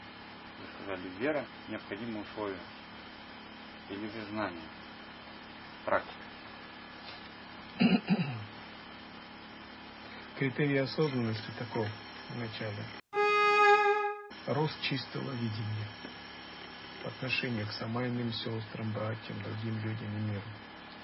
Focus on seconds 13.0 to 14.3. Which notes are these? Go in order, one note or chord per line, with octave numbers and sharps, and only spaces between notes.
G#4